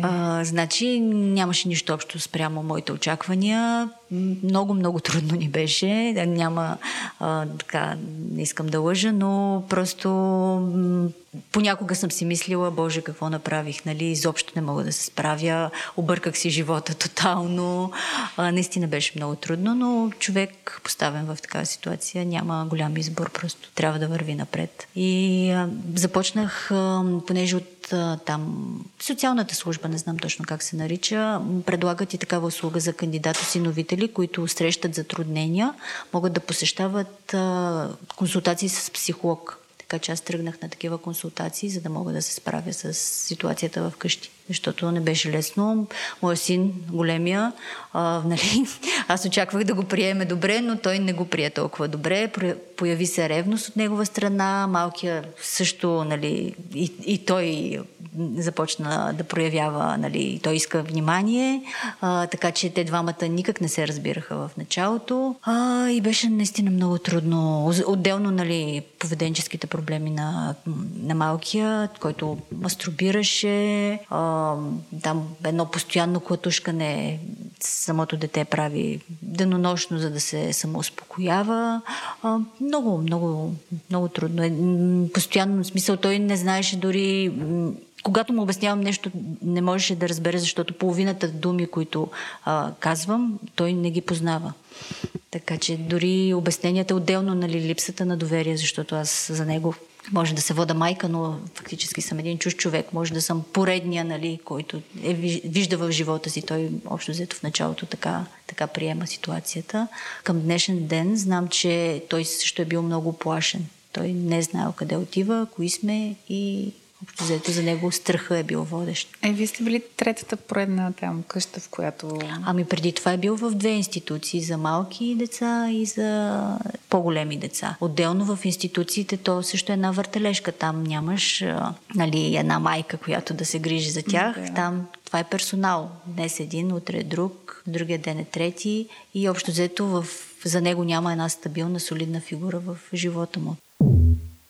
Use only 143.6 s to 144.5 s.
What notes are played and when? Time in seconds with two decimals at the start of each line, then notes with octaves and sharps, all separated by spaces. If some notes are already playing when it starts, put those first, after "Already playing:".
143.81 C#3
143.87 A#2
143.93 E2